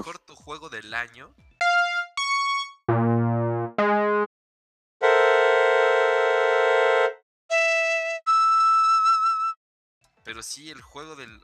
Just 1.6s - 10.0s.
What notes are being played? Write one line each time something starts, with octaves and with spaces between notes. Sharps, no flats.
F5
C#6
A#2
G#3
A4 A#4 C5 E5 F#5
E5
E6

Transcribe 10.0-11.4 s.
pero sí el juego del.